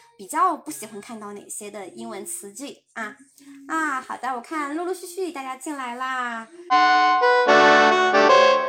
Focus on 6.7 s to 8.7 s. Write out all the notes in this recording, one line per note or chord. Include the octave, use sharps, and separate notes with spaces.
F#5 C6
B4
A3 D4 F#4
F#4
A3 D4 G4
C5 C#5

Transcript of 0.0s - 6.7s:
比较不喜欢看到哪些的英文词句啊啊，好的，我看陆陆续续大家进来啦，